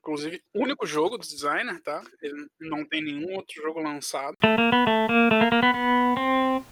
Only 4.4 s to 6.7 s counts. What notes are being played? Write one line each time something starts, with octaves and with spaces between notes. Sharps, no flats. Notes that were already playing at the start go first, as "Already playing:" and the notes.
A3
A#3
B3
A3
A#3
A3
A#3
A#3
B3
B3
C4